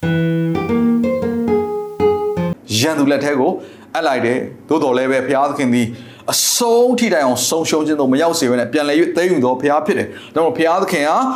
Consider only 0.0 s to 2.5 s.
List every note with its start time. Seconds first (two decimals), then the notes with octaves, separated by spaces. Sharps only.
0.03 E3
0.55 G4
0.69 A#3
1.03 C5
1.22 A#3
1.48 G#4
2.00 G#4
2.37 F3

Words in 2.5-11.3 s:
ရန်သူလက်ထဲကိုအပ်လိုက်တယ်သို့တော်လည်းပဲဘုရားသခင်သည်အဆုံးထိတိုင်အောင်ဆုံးရှုံးခြင်းတို့မရောက်စေဘဲနဲ့ပြန်လည်၍သိယူတော်ဘုရားဖြစ်တယ်။ဒါကြောင့်ဘုရားသခင်ဟာ